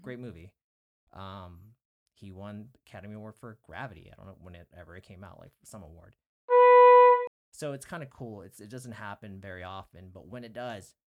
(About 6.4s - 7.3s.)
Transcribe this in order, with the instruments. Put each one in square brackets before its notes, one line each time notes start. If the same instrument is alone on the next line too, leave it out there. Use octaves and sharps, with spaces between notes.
[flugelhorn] B4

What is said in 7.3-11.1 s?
So it's kind of cool. It's it doesn't happen very often, but when it does,